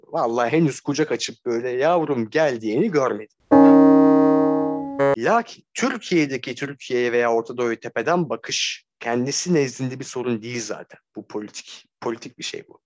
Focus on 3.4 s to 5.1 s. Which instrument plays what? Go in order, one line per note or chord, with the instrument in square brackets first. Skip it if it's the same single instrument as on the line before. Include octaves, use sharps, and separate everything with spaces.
[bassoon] D#3 [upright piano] C#4
[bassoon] C#3